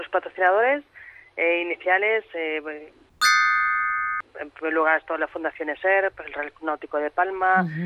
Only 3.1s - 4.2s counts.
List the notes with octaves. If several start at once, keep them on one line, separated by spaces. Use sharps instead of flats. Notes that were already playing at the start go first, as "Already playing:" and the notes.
D#6 F#6 G6 A6 C7 C#7